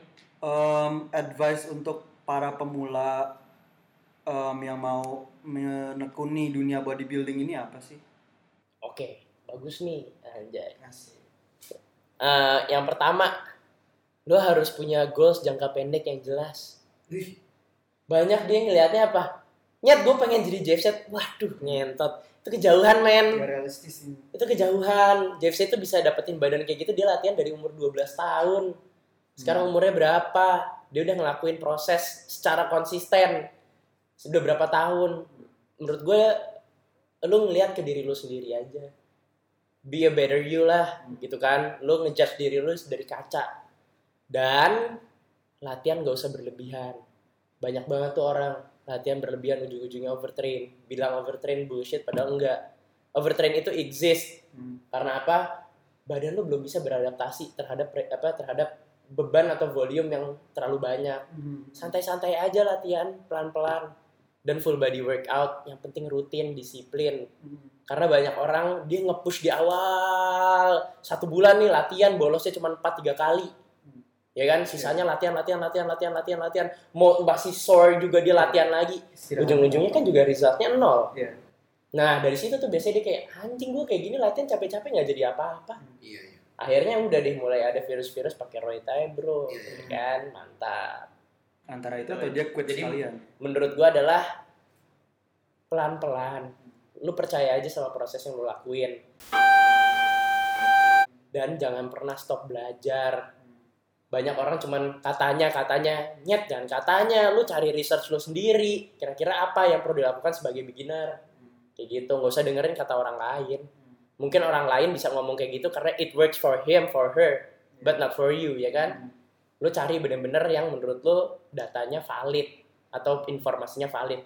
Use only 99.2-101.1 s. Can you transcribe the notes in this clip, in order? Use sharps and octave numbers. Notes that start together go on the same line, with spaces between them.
G5
G5
G5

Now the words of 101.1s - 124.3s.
dan jangan pernah stop belajar. Banyak orang cuman katanya katanya nyet jangan katanya lu cari research lu sendiri. Kira-kira apa yang perlu dilakukan sebagai beginner? Kayak gitu, nggak usah dengerin kata orang lain. Mungkin orang lain bisa ngomong kayak gitu karena it works for him, for her, but not for you, ya kan? Lu cari bener-bener yang menurut lu datanya valid atau informasinya valid.